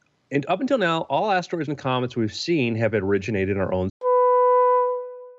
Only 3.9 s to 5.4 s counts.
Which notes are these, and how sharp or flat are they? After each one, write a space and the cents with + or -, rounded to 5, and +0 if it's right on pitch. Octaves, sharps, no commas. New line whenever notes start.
B4 +10